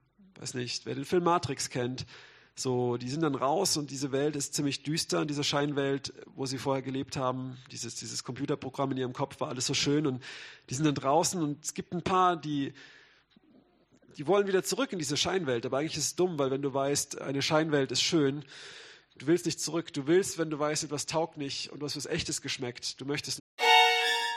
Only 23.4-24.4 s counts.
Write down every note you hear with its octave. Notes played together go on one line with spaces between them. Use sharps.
A#4 F#5 A5 A#5
A#5 G#6 A6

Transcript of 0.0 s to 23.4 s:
weiß nicht, wer den Film Matrix kennt, so, die sind dann raus und diese Welt ist ziemlich düster und diese Scheinwelt, wo sie vorher gelebt haben, dieses, dieses Computerprogramm in ihrem Kopf war alles so schön und die sind dann draußen und es gibt ein paar, die, die wollen wieder zurück in diese Scheinwelt, aber eigentlich ist es dumm, weil wenn du weißt, eine Scheinwelt ist schön, du willst nicht zurück. Du willst, wenn du weißt, etwas taugt nicht und was was Echtes geschmeckt, du möchtest